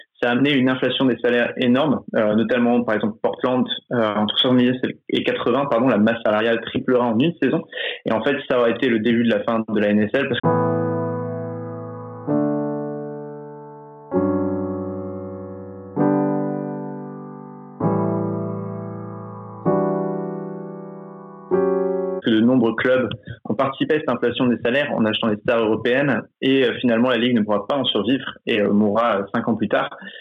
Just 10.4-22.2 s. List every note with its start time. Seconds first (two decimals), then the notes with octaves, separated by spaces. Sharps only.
10.43 A2 E3 B3 E4
12.27 D3 A3 D4
14.11 G2 F#3 C#4
15.96 D3 G3 B3 D4 G4
17.80 A2 E3 G3
19.65 E3 G3 D4 F#4
21.51 F#3 C#4 G4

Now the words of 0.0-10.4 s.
ça a amené une inflation des salaires énorme, euh, notamment par exemple Portland, euh, entre 70 et 80, pardon, la masse salariale triplera en une saison. Et en fait, ça aurait été le début de la fin de la NSL parce